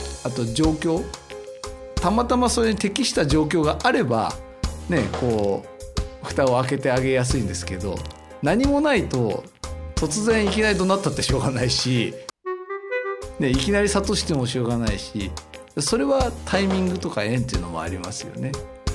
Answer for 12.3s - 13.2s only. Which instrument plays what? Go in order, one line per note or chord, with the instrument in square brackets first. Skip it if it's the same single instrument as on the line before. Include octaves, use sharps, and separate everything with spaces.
[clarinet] F#4
G4
B4
G4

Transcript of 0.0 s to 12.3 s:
あと状況たまたまそれに適した状況があればねこう蓋を開けてあげやすいんですけど何もないと突然いきなり怒鳴ったってしょうがないし、